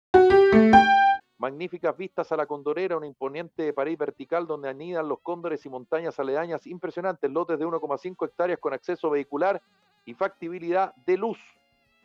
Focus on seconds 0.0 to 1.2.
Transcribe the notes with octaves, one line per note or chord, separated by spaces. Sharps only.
F#4
G4
A3
G5